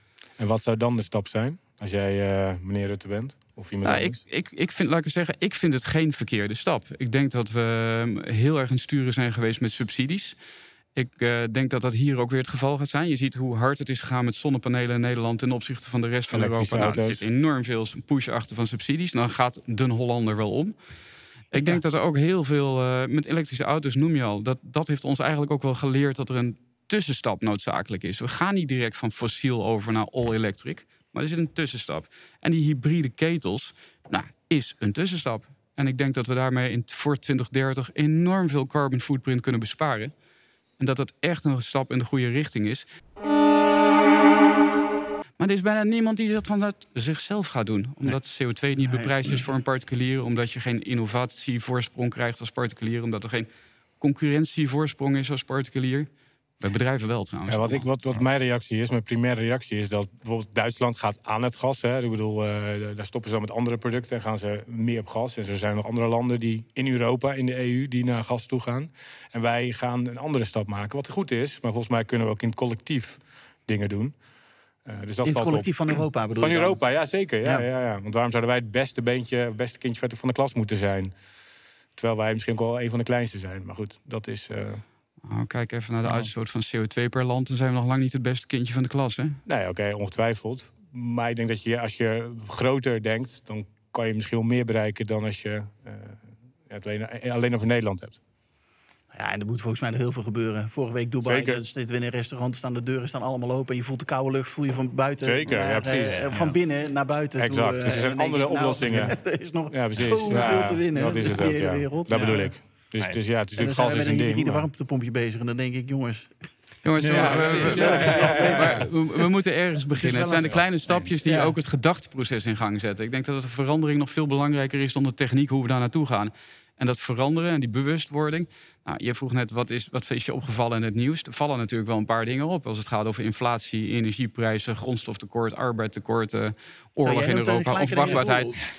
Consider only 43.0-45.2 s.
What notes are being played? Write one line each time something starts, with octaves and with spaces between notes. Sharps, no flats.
G#3 D4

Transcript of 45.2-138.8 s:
Maar er is bijna niemand die dat van dat zichzelf gaat doen. Omdat CO2 niet beprijsd is voor een particulier. Omdat je geen innovatievoorsprong krijgt als particulier. Omdat er geen concurrentievoorsprong is als particulier. Bij bedrijven wel trouwens. Ja, wat, ik, wat, wat mijn reactie is, mijn primaire reactie is dat bijvoorbeeld Duitsland gaat aan het gas. Hè. Ik bedoel, uh, daar stoppen ze dan met andere producten en gaan ze meer op gas. En er zijn nog andere landen die in Europa, in de EU, die naar gas toe gaan. En wij gaan een andere stap maken, wat goed is. Maar volgens mij kunnen we ook in het collectief dingen doen. Uh, dus dat in het collectief van Europa bedoel Van Europa, ja zeker. Ja, ja. Ja, Want waarom zouden wij het beste beentje, het beste kindje van de klas moeten zijn? Terwijl wij misschien ook wel een van de kleinste zijn. Maar goed, dat is... Uh... Nou, kijk even naar de uitstoot van CO2 per land. Dan zijn we nog lang niet het beste kindje van de klas. Hè? Nee, oké, ongetwijfeld. Maar ik denk dat je als je groter denkt, dan kan je misschien wel meer bereiken dan als je uh, het alleen, alleen over Nederland hebt. Ja, en er moet volgens mij nog heel veel gebeuren. Vorige week Dubai, Zeker. dan zitten we in een restaurant, staan de deuren staan allemaal open. En je voelt de koude lucht, voel je van buiten. Zeker, naar, ja, precies. Uh, van binnen naar buiten. Exact. Toe, uh, er zijn andere nou, oplossingen. er is nog ja, zoveel ja, te winnen dat is het in de hele wereld. Dat bedoel ik. Dus, dus ja, het is natuurlijk gas is een ding. met een warmtepompje bezig. En dan denk ik, jongens... Jongens, we, moeten ergens beginnen. Het zijn de kleine stapjes die ook het gedachteproces in gang zetten. Ik denk dat de verandering nog veel belangrijker is dan de techniek, hoe we daar naartoe gaan. En dat veranderen en die bewustwording. Nou, je vroeg net, wat is, wat is je opgevallen in het nieuws? Er vallen natuurlijk wel een paar dingen op. Als het gaat over inflatie, energieprijzen, grondstoftekort, arbeidtekort, oorlog in Europa, onwachtbaarheid.